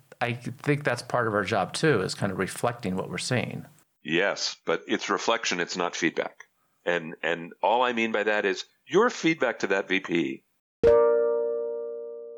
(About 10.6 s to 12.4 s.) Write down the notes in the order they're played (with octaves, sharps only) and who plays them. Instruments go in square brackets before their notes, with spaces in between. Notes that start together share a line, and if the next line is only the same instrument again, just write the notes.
[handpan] A#4 D5